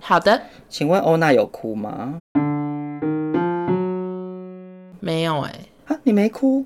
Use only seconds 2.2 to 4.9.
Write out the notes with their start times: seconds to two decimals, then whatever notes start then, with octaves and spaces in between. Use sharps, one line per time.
2.35 D3
3.02 D#3
3.34 F3
3.68 F#3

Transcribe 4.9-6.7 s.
没有哎、欸，啊，你没哭？